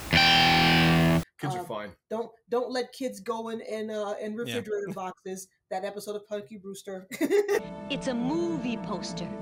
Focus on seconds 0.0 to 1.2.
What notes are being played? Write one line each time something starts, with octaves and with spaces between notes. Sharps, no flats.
E2 G5